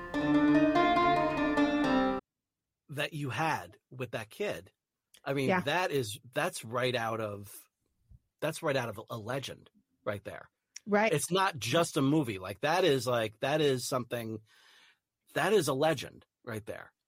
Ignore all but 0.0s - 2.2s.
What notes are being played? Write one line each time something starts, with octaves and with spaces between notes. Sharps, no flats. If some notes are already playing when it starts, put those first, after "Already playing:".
Already playing: F3
D4
D3
D4
D3
D#4
A#3 F4
F4
D3
D#4
F2
D4
A#3 D4
G3 C4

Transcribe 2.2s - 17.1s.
that you had with that kid I mean, Yeah. that is that's right out of that's right out of a legend right there. Right. It's not just a movie. Like that is like that is something that is a legend right there.